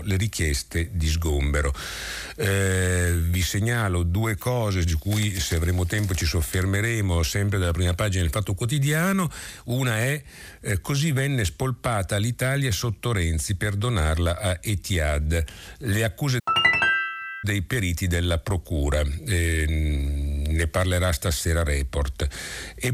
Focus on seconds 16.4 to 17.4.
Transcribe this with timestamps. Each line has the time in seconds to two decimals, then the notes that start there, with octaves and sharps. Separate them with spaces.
16.47 E6
16.56 F7
16.65 B6
16.73 E7
16.82 G6